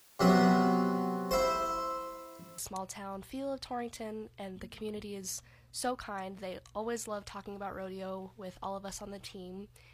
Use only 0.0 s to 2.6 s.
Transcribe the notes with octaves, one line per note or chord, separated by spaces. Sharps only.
C3 F#3 B3
E4 C5